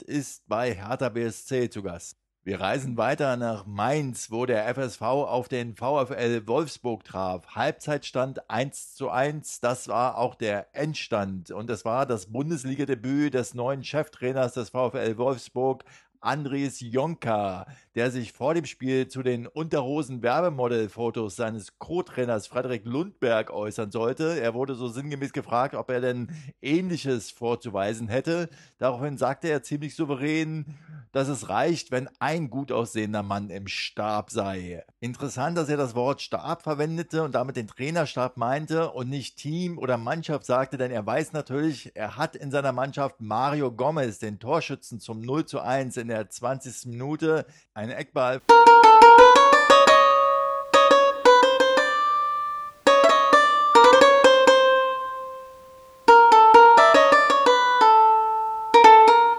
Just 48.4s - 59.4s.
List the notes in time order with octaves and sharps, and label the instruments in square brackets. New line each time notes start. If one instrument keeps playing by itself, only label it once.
[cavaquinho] A#4
A#4
A4
A#4
B4
C#5
D5
C#5 D#5
C#5 D#5
C#5 D#5
C#5
B4
C5
C5
D5
C#5 D#5
E5
C#5 D#5
D5
A#4
B4
C5
C#5
C5
C5
A#4
A4
A#4
D5 E5
C#5 D#5
D5
C#5
B4
A4
A#4
A4
A#4